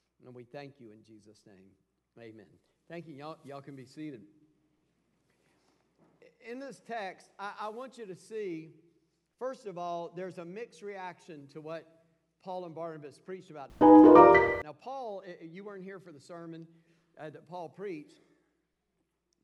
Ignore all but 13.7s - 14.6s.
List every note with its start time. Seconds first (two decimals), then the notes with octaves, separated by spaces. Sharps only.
13.81 D#4 B4 G#5
14.04 F4 G4 A#4 B4 D#5
14.15 G4 A#4 D5 F5 A#5 D6
14.35 B6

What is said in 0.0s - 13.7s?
And we thank you in Jesus' name. Amen. Thank you. Y'all, y'all can be seated. In this text, I, I want you to see, first of all, there's a mixed reaction to what Paul and Barnabas preached about.